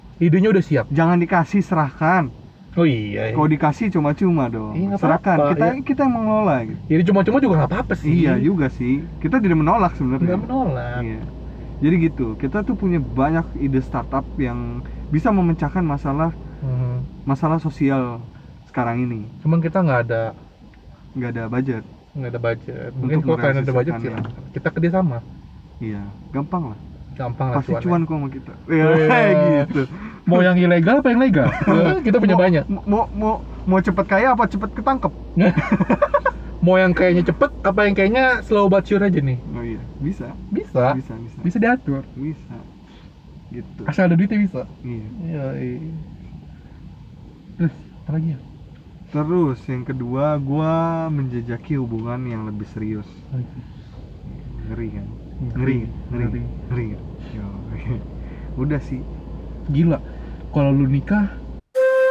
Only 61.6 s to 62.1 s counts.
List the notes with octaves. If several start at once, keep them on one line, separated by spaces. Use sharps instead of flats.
C5